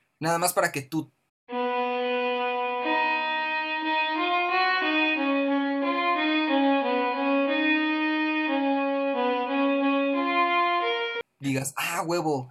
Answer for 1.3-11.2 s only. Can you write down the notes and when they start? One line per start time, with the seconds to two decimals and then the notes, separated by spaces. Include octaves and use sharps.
1.51 B3
2.83 D#4
3.83 D#4
4.17 F4
4.50 F#4
4.83 D#4
5.17 C#4
5.49 C#4
5.83 F4
6.17 D#4
6.49 C#4
6.83 B3
7.15 C#4
7.49 D#4
8.49 C#4
9.15 B3
9.48 C#4
9.82 C#4
10.15 F4
10.81 A#4